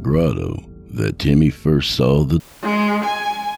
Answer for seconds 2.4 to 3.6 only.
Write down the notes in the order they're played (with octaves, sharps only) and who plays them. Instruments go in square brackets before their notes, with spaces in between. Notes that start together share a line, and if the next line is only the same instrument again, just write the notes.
[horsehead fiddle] G#3
G#5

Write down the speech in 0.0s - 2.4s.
grotto, that Timmy first saw the